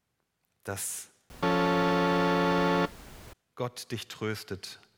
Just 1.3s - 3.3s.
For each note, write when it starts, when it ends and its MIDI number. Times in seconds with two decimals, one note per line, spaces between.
1.43 2.85 53
1.43 2.85 61
1.43 2.85 69